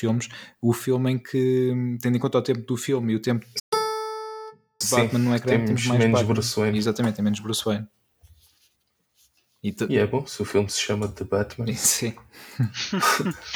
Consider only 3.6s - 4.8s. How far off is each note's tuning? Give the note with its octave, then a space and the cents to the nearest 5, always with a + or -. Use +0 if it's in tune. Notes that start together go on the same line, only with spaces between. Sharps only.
A4 -10